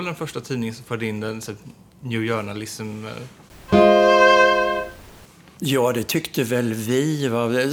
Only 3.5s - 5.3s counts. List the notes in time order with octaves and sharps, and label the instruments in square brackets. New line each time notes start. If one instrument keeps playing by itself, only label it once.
[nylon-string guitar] G#3 F4 [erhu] C5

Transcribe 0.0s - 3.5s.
väl den första tidningen som förde in den här, New Journalism? Eh,